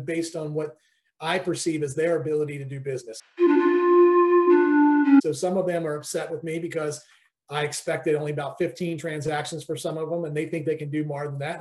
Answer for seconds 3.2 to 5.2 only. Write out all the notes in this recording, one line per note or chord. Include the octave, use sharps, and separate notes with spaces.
F4
D4
F4
D4
C#4